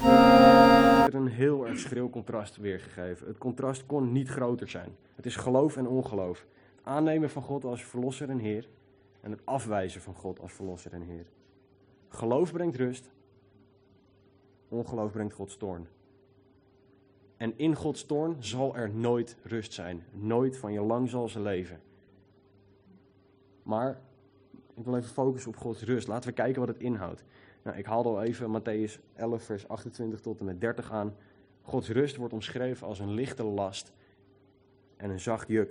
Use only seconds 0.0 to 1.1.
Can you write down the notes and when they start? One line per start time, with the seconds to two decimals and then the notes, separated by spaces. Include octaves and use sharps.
0.01 C#3 A#3 C4 A#5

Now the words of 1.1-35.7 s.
er een heel erg schril contrast weergegeven. Het contrast kon niet groter zijn. Het is geloof en ongeloof. Het aannemen van God als verlosser en Heer en het afwijzen van God als verlosser en Heer. Geloof brengt rust, ongeloof brengt Gods toorn. En in Gods toorn zal er nooit rust zijn. Nooit van je lang zal ze leven. Maar ik wil even focussen op Gods rust. Laten we kijken wat het inhoudt. Nou, ik haalde al even Matthäus 11, vers 28 tot en met 30 aan. Gods rust wordt omschreven als een lichte last en een zacht juk.